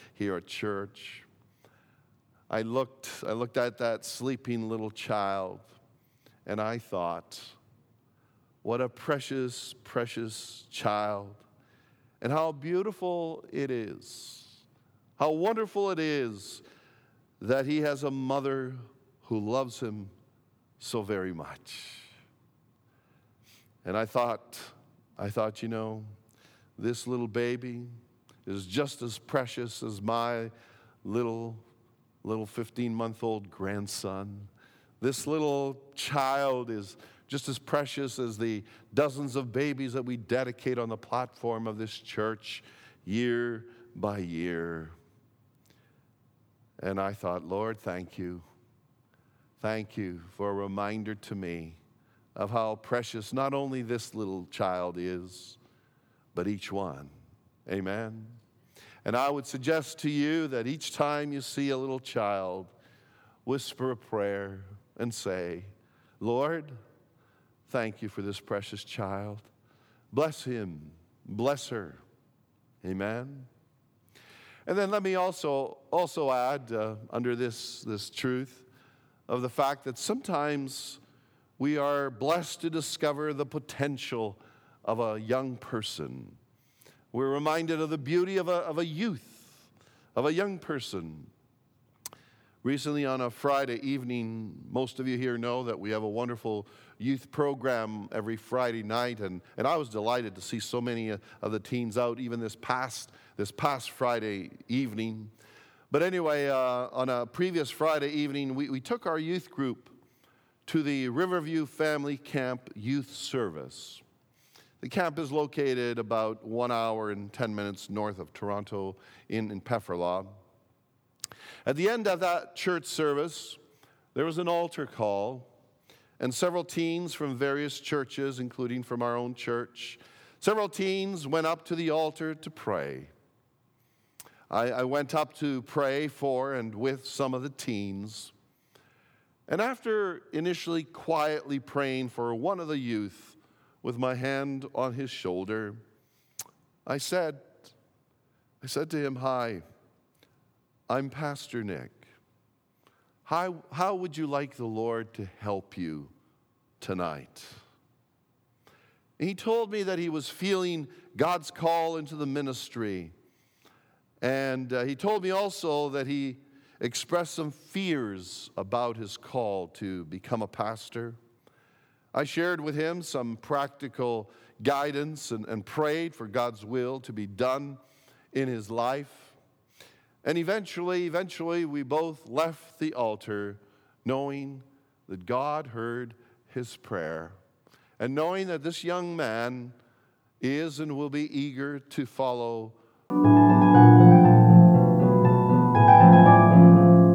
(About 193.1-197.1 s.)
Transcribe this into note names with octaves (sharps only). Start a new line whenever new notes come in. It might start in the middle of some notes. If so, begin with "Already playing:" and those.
Already playing: F#3 B3 D4
A2 G#5
A5
F#3 B3 D4 A5
G#5
A#2 F#5
F3 A3 F#5
G5
A#2 A5
F3 A3
B2
F#3 B3
B2 A5
F#3 B3
A2 G#5
G5
F3 A3 C#4 A5
G#5
A2 D5
F3 A3 C#4
F3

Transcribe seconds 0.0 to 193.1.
here at church. I looked, I looked at that sleeping little child, and I thought, what a precious, precious child. And how beautiful it is. How wonderful it is that he has a mother who loves him so very much. And I thought, I thought, you know, this little baby is just as precious as my little, little 15 month old grandson. This little child is just as precious as the dozens of babies that we dedicate on the platform of this church year by year. And I thought, Lord, thank you. Thank you for a reminder to me of how precious not only this little child is, but each one. Amen. And I would suggest to you that each time you see a little child, whisper a prayer and say, Lord, thank you for this precious child. Bless him, bless her. Amen. And then let me also, also add uh, under this, this truth of the fact that sometimes we are blessed to discover the potential of a young person. We're reminded of the beauty of a, of a youth, of a young person. Recently, on a Friday evening, most of you here know that we have a wonderful youth program every Friday night, and, and I was delighted to see so many of the teens out even this past, this past Friday evening. But anyway, uh, on a previous Friday evening, we, we took our youth group to the Riverview Family Camp Youth Service. The camp is located about one hour and 10 minutes north of Toronto in, in Pefferlaw. At the end of that church service, there was an altar call, and several teens from various churches, including from our own church, several teens went up to the altar to pray. I, I went up to pray for and with some of the teens. And after initially quietly praying for one of the youth with my hand on his shoulder, I said, I said to him, Hi, I'm Pastor Nick. How, how would you like the Lord to help you tonight? He told me that he was feeling God's call into the ministry. And uh, he told me also that he expressed some fears about his call to become a pastor. I shared with him some practical guidance and, and prayed for God's will to be done in his life. And eventually, eventually, we both left the altar knowing that God heard his prayer and knowing that this young man is and will be eager to follow